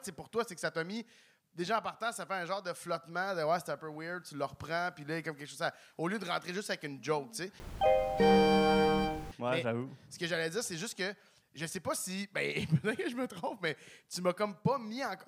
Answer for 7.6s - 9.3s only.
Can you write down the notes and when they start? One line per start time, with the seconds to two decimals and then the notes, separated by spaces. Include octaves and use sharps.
7.81 C5 D#5 G5
8.20 D#3 G3 A#4 G5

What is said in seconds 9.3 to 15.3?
Ouais, j'avoue. Ce que j'allais dire, c'est juste que je sais pas si. Ben, peut-être que je me trompe, mais tu m'as comme pas mis en.